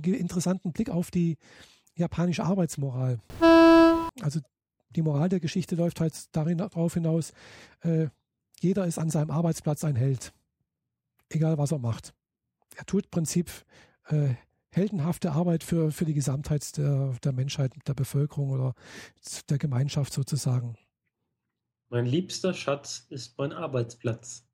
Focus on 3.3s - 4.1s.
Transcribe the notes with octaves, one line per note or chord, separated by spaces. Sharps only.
E4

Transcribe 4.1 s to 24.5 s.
Also die Moral der Geschichte läuft halt darin darauf hinaus, äh, jeder ist an seinem Arbeitsplatz ein Held. Egal was er macht. Er tut im Prinzip äh, heldenhafte Arbeit für, für die Gesamtheit der, der Menschheit, der Bevölkerung oder der Gemeinschaft sozusagen. Mein liebster Schatz ist mein Arbeitsplatz.